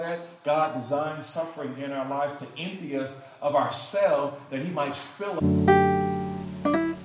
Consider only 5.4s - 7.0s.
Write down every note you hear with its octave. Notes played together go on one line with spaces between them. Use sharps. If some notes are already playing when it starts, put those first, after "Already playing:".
Already playing: F#2 D3 A3
G4
D4
E4